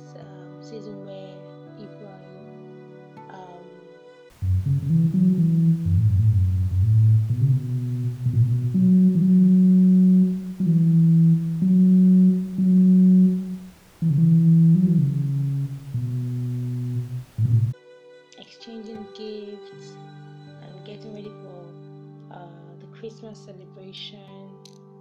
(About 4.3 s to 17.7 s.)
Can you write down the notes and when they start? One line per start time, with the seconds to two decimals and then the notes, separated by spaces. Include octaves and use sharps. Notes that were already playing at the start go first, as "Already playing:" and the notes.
4.42 F#2
4.66 C#3
4.82 C#3
4.90 E3
5.14 F#3
5.38 E3
5.85 F#2
5.97 A2
6.08 F#2
6.19 A2
6.30 F#2
6.71 F#2
6.82 A2
7.30 B2
7.41 C#3
7.52 B2
8.26 B2
8.33 A2
8.41 B2
8.74 F#3
9.15 E3
9.22 F#3
10.60 F#3
10.66 E3
11.62 F#3
12.58 F#3
14.02 E3
14.10 C#3
14.18 E3
14.75 F#3
14.87 E3
14.98 C#3
15.94 B2
17.38 A2
17.45 B2
17.52 A2